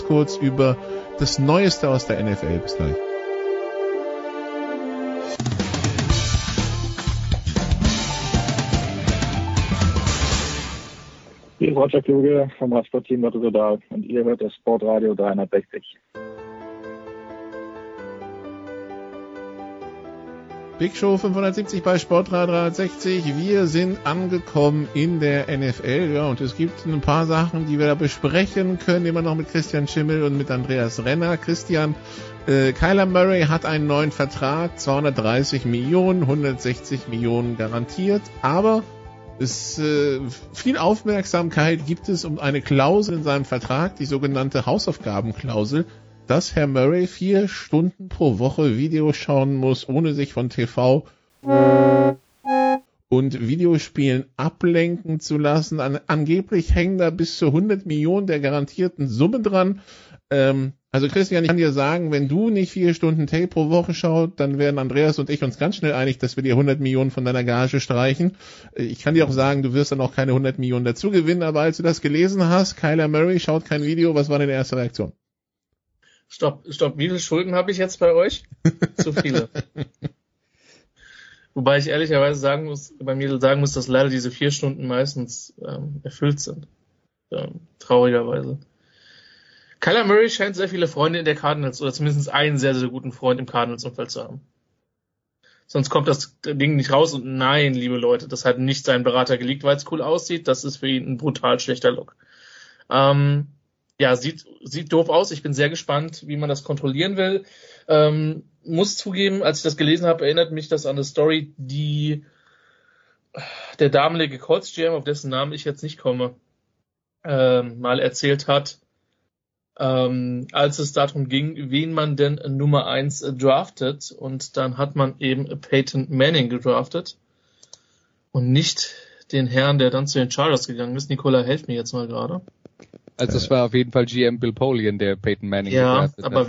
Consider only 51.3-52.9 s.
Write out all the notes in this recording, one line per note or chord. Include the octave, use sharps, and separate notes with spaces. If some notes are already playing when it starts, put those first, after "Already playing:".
C3 C#4
C4 G#5